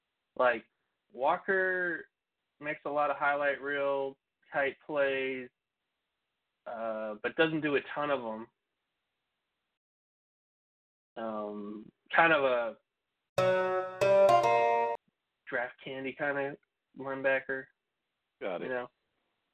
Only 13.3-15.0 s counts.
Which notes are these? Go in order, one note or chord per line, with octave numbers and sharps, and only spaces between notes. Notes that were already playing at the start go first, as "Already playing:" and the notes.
F#3
G3
F4
A#3